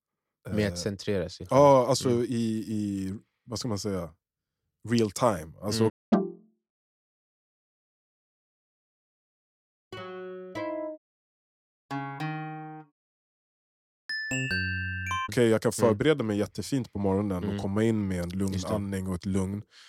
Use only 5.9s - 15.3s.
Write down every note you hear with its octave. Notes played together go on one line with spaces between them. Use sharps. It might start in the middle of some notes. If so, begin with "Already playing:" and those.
F3 G3 A3 D#4 F4 G4
F#3 F#4
D#4 E4 C5
C#3
D#3
A6
C3 E7 F7
F#2 G6
C6 D7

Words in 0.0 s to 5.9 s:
med Eh, att centrera sig. Ja, alltså Mm. i, i, vad ska man säga, real time. Alltså Mm.